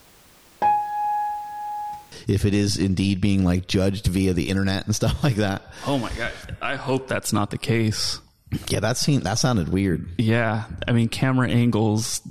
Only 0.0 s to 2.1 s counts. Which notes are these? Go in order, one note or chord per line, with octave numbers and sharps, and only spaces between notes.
G#5